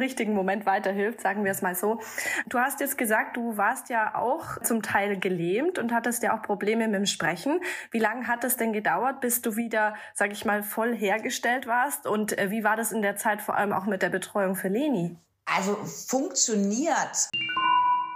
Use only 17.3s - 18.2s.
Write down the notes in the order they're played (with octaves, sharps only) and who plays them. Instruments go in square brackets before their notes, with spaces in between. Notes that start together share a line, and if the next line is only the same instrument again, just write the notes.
[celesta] F7
D7
F#6
C6
B5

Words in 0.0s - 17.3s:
richtigen Moment weiterhilft, sagen wir es mal so. Du hast jetzt gesagt, du warst ja auch zum Teil gelähmt und hattest ja auch Probleme mit dem Sprechen. Wie lange hat es denn gedauert, bis du wieder, sag ich mal, voll hergestellt warst und äh, wie war das in der Zeit vor allem auch mit der Betreuung für Leni? Also funktioniert